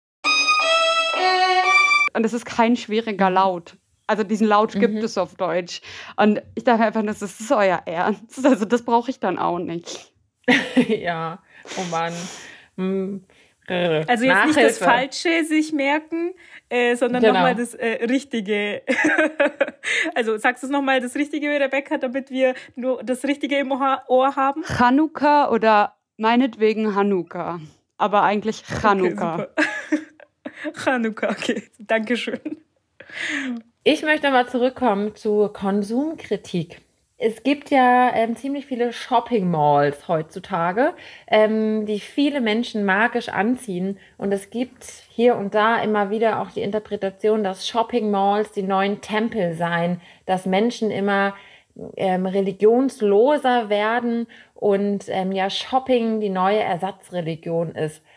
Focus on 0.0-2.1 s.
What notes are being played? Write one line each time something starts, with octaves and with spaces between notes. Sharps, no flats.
D#6
E5
F#4
D6